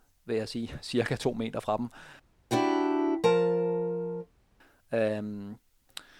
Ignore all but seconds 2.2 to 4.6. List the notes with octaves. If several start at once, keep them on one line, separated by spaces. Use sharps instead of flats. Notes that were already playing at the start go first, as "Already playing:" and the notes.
D4 E4 F#4 G4
F3 A#4 A5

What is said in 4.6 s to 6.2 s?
Øhm,